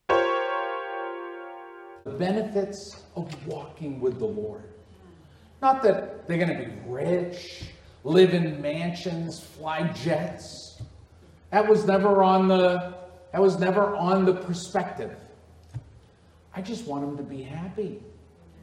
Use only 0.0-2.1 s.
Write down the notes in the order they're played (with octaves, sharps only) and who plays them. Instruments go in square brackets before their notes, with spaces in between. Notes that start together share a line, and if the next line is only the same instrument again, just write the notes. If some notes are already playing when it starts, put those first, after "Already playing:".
[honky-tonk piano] F4 G4 A#4 C5 C#5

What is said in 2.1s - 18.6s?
benefits of walking with the Lord. Not that they're going to be rich, live in mansions, fly jets. That was never on the that was never on the perspective. I just want them to be happy.